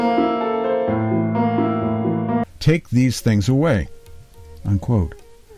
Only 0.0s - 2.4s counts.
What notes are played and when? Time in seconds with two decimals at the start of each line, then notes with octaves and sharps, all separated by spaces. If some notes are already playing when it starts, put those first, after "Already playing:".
Already playing: A#3 E4 A4 C5
0.18 E4
0.41 A4
0.64 C5
0.88 A2
1.11 E3
1.35 A#3
1.58 E4
1.82 A2
2.04 E3
2.28 A#3